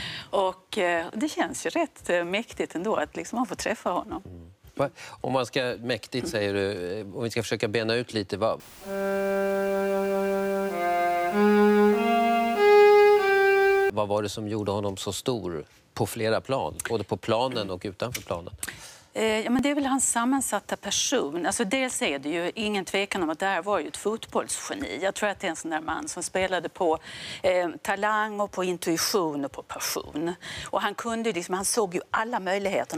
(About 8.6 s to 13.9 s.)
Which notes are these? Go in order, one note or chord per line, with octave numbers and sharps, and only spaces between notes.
G3
F3
G#3
A#3
G#4
G4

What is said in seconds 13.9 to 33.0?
vad var det som gjorde honom så stor på flera plan? Både på planen och utanför planen? Eh, ja, men det är väl hans sammansatta person. Alltså dels är det ju ingen tvekan om att det här var ju ett fotbollsgeni. Jag tror att det är en sån där man som spelade på eh, talang och på intuition och på passion. Och han, kunde liksom, han såg ju alla möjligheter.